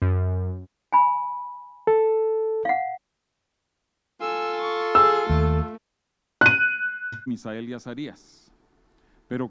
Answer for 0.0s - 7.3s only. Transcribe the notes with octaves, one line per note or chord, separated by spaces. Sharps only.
F#2
G#5 B5
A4
F5 F#5
F4 A4 G#5 E6
C#6
G#4 E6
D#2 A3
F#6 D#7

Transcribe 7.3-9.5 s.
Misael y Azarías. Pero